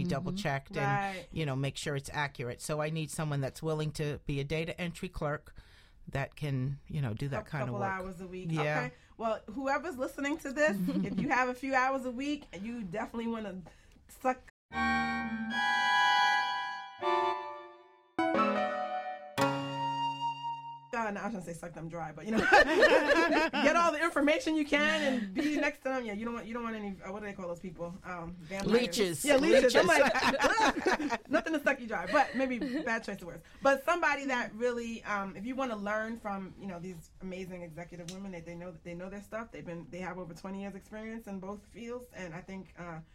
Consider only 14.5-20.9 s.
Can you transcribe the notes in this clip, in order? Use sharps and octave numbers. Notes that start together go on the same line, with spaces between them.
D#2 A#4 G5 C#6 A#6
A3
G5 G#5 B5 F#6 G#6
F4 F#4 D5 A5 B5 D6
E4 F#5
G#3 B3 C#5 D5 E6
D5 D#5 F#5
C#3 C#4 A#5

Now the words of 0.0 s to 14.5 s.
double checked and you know make sure it's accurate. So I need someone that's willing to be a data entry clerk that can you know do that a kind of work. Hours a week. Yeah. Okay. Well, whoever's listening to this, if you have a few hours a week, you definitely want to suck.